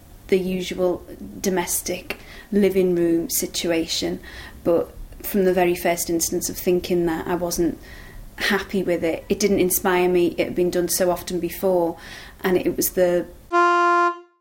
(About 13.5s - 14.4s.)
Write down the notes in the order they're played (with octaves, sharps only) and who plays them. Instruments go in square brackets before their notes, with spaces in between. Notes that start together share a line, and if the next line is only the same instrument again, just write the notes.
[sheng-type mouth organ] F4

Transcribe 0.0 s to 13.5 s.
the usual domestic living room situation, but from the very first instance of thinking that, I wasn't happy with it. It didn't inspire me, it had been done so often before, and it was the